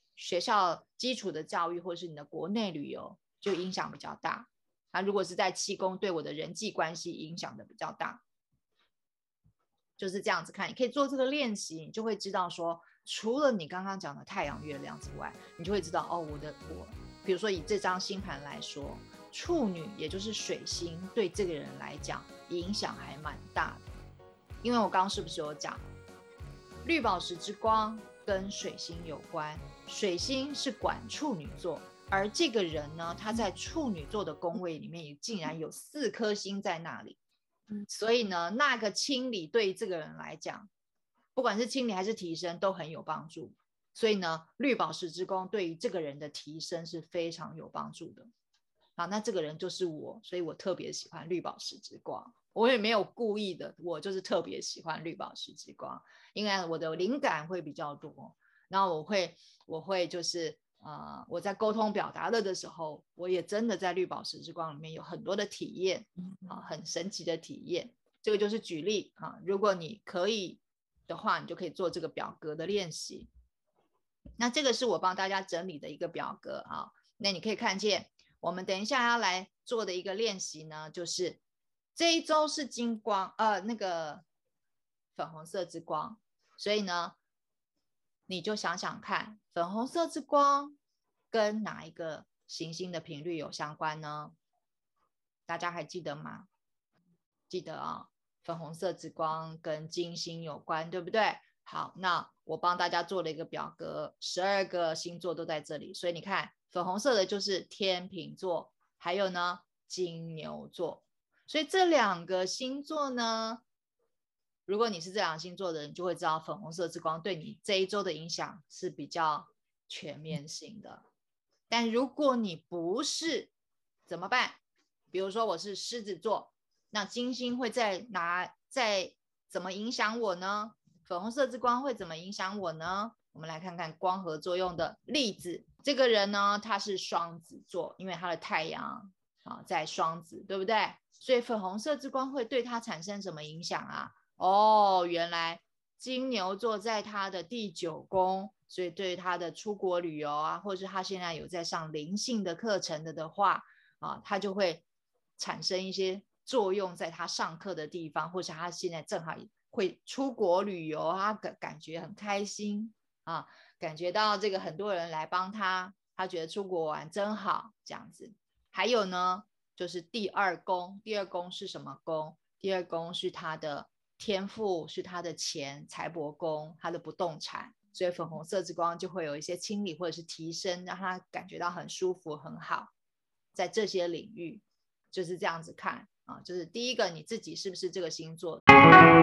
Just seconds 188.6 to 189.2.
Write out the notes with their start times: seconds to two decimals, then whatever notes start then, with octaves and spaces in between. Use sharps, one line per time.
188.69 C#4 G#4
188.84 E3
188.92 F#4
189.01 E3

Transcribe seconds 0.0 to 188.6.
学校基础的教育，或者是你的国内旅游，就影响比较大。那如果是在七宫，对我的人际关系影响的比较大，就是这样子看。你可以做这个练习，你就会知道说，除了你刚刚讲的太阳、月亮之外，你就会知道哦，我的我，比如说以这张星盘来说。处女，也就是水星，对这个人来讲影响还蛮大的。因为我刚刚是不是有讲，绿宝石之光跟水星有关，水星是管处女座，而这个人呢，他在处女座的宫位里面，竟然有四颗星在那里。所以呢，那个清理对这个人来讲，不管是清理还是提升，都很有帮助。所以呢，绿宝石之光对于这个人的提升是非常有帮助的。好，那这个人就是我，所以我特别喜欢绿宝石之光。我也没有故意的，我就是特别喜欢绿宝石之光，因为我的灵感会比较多。然后我会，我会就是呃，我在沟通表达了的时候，我也真的在绿宝石之光里面有很多的体验啊，很神奇的体验。这个就是举例啊，如果你可以的话，你就可以做这个表格的练习。那这个是我帮大家整理的一个表格啊，那你可以看见。我们等一下要来做的一个练习呢，就是这一周是金光，呃，那个粉红色之光，所以呢，你就想想看，粉红色之光跟哪一个行星的频率有相关呢？大家还记得吗？记得啊，粉红色之光跟金星有关，对不对？好，那我帮大家做了一个表格，十二个星座都在这里，所以你看。粉红色的就是天秤座，还有呢金牛座，所以这两个星座呢，如果你是这两个星座的人，就会知道粉红色之光对你这一周的影响是比较全面性的。但如果你不是，怎么办？比如说我是狮子座，那金星会在哪？在怎么影响我呢？粉红色之光会怎么影响我呢？我们来看看光合作用的例子。这个人呢，他是双子座，因为他的太阳啊在双子，对不对？所以粉红色之光会对他产生什么影响啊？哦，原来金牛座在他的第九宫，所以对他的出国旅游啊，或者是他现在有在上灵性的课程的的话啊，他就会产生一些作用在他上课的地方，或者他现在正好会出国旅游啊，感感觉很开心。啊，感觉到这个很多人来帮他，他觉得出国玩真好，这样子。还有呢，就是第二宫，第二宫是什么宫？第二宫是他的天赋，是他的钱财帛宫，他的不动产。所以粉红色之光就会有一些清理或者是提升，让他感觉到很舒服很好。在这些领域就是这样子看啊，就是第一个你自己是不是这个星座？